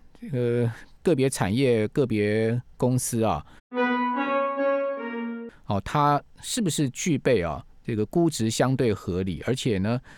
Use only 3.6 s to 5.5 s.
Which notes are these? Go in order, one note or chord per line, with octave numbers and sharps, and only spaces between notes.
B3 B4
C#4 C#5
C#4 C#5
A#3 A#4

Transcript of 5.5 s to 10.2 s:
哦，它是不是具备啊这个估值相对合理，而且呢，